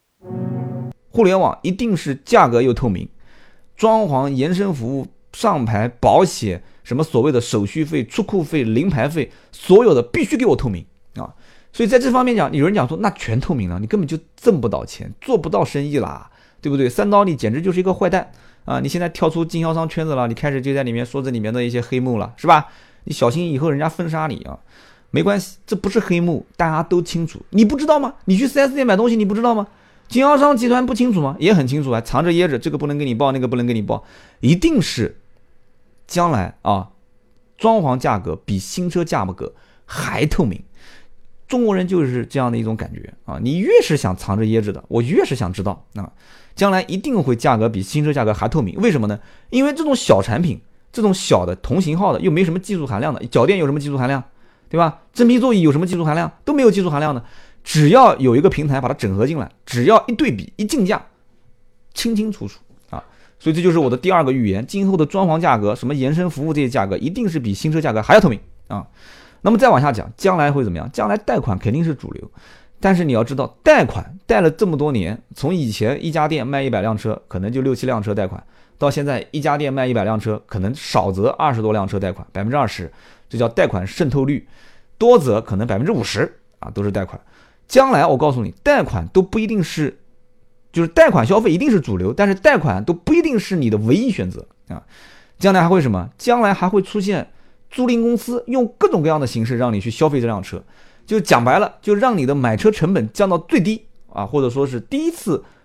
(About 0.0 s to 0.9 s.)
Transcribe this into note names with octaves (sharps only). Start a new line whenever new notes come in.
A2 C3 F#3 G3 A#3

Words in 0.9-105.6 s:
互联网一定是价格又透明。装潢、延伸服务、上牌、保险，什么所谓的手续费、出库费、临牌费，所有的必须给我透明啊！所以在这方面讲，有人讲说那全透明了，你根本就挣不到钱，做不到生意啦，对不对？三刀你简直就是一个坏蛋啊！你现在跳出经销商圈子了，你开始就在里面说这里面的一些黑幕了，是吧？你小心以后人家封杀你啊！没关系，这不是黑幕，大家都清楚，你不知道吗？你去 4S 店买东西，你不知道吗？经销商集团不清楚吗？也很清楚啊，藏着掖着，这个不能给你报，那个不能给你报，一定是将来啊，装潢价格比新车价格还透明。中国人就是这样的一种感觉啊，你越是想藏着掖着的，我越是想知道啊，将来一定会价格比新车价格还透明。为什么呢？因为这种小产品，这种小的同型号的又没什么技术含量的，脚垫有什么技术含量，对吧？真皮座椅有什么技术含量？都没有技术含量的。只要有一个平台把它整合进来，只要一对比一竞价，清清楚楚！所以这就是我的第二个预言：今后的装潢价格、什么延伸服务这些价格，一定是比新车价格还要透明啊！那么再往下讲，将来会怎么样？将来贷款肯定是主流，但是你要知道，贷款贷了这么多年，从以前一家店卖一百辆车，可能就六七辆车贷款，到现在一家店卖一百辆车，可能少则二十多辆车贷款，百分之二十，这叫贷款渗透率；多则可能百分之五十啊，都是贷款。将来我告诉你，贷款都不一定是，就是贷款消费一定是主流，但是贷款都不一定是你的唯一选择啊。将来还会什么？将来还会出现租赁公司用各种各样的形式让你去消费这辆车，就讲白了，就让你的买车成本降到最低啊，或者说是第一次